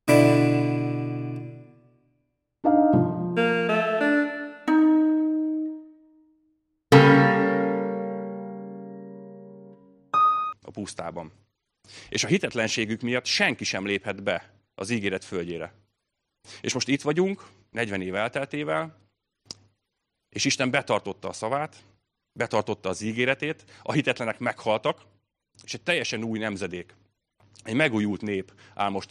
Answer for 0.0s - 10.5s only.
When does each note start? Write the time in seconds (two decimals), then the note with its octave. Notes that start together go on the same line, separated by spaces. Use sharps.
0.08 B2 D3 D4 E4 B5
2.64 D4 D#4 F5
2.93 F3
3.37 A#3
3.69 A3
4.01 D4
4.68 D#4
6.92 C#3 G3 A#3 C#4 A4
10.14 D#6